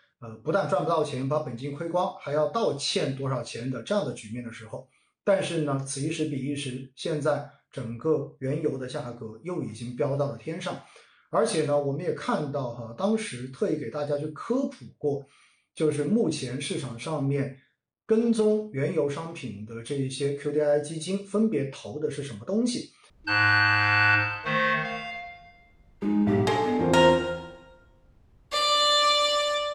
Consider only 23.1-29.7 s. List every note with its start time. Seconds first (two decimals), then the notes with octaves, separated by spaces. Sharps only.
23.27 G#2 A5 F#6 G6
24.45 D#3 A3 C5
24.84 F5
26.02 G#3 D#4
26.27 B1 G4
26.47 G#3 D4 A4
26.64 B3
26.79 E2 C4 F4 A#4
26.93 A#4 C5
28.52 D5